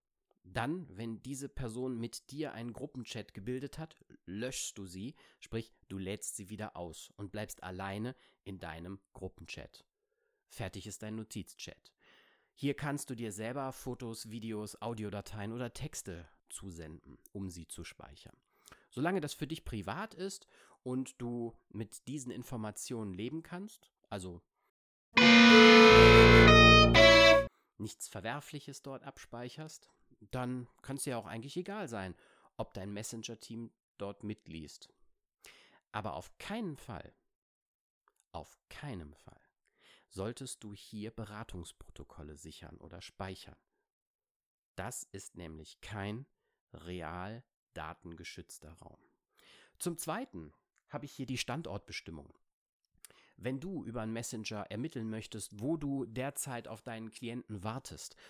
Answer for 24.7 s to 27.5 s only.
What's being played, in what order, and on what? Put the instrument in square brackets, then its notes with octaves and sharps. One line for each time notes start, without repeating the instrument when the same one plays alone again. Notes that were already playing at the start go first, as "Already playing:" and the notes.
[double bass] A#3 [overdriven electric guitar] F4 B4
[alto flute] A4
[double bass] A#1
[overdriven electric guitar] D#5
[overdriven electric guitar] E4 E5 [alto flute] C#5